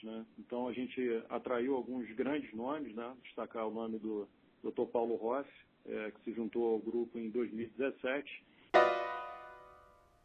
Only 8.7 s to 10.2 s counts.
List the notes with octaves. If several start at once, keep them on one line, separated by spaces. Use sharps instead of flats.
F4 F#4 B4 D5 D#5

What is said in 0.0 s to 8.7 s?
Né? Então a gente atraiu alguns grandes nomes, né? destacar o nome do Dr. Paulo Rossi, é, que se juntou ao grupo em 2017.